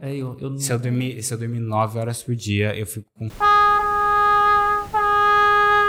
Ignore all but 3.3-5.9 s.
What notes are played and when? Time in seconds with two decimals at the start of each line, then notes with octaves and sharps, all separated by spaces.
3.42 G#4
3.80 G#4
4.95 G#4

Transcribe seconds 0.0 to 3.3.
É, eu. eu não- Se eu, dormir, se eu dormir nove horas por dia, eu fico com